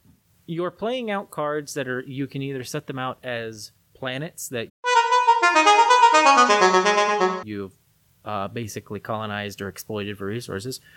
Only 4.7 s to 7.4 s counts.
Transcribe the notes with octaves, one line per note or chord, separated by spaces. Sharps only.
B4
A#4
B4
A#4
F4
D#4
G#4
A#4
B4
A#4
D#4
C#4
B3
G#3
F#3
F#3
G#3
G#3
G#3
F#3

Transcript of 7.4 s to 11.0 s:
you've uh, basically colonized or exploited for resources,